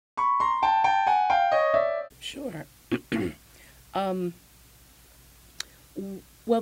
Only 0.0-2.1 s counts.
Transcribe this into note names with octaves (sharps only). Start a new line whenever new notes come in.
B5 C#6
A#5 C6
G5 A5
G5 A5
F#5 G#5
F5 G5
C#5 D#5
D5 E5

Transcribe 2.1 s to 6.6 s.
Sure. um, well,